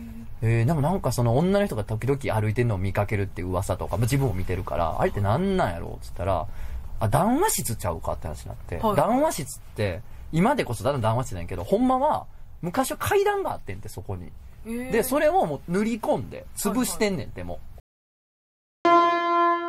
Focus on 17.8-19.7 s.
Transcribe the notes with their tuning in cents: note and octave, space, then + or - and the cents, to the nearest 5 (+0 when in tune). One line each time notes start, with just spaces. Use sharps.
F4 -35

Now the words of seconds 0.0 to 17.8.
えー、でもなんかその女の人が時々歩いてるのを見かけるって噂とか、まあ自分も見てるから、あれってなんなんやろうっつったら、あ、談話室ちゃうかって話になって、はい談話室って、今でこそただの談話室なんやけど、ほんまは、昔は階段があってんって、そこに。えーで、それをもう塗り込んで、潰してんねんって、も